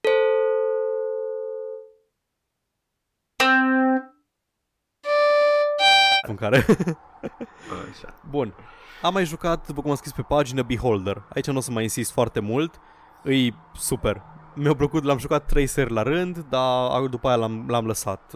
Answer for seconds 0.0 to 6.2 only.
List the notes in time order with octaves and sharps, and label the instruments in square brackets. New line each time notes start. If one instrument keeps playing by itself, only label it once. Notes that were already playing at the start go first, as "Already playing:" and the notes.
[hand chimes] A4 C5
[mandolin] C4
[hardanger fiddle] D5
G5